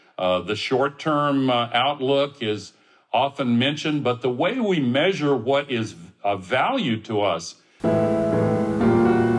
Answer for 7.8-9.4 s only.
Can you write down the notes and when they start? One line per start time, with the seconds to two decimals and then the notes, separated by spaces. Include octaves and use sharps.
7.84 A2 E3 G#3 E4
8.32 A2 E3 G#3
8.80 A#2 G3 A#3 F4
9.05 F#4